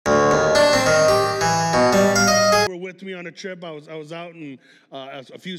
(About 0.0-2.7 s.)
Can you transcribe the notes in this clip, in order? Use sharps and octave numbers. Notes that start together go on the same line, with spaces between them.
D2
D#2
D4
C4
D#3
G4
E3
B2
G3
F5
D#5
G#4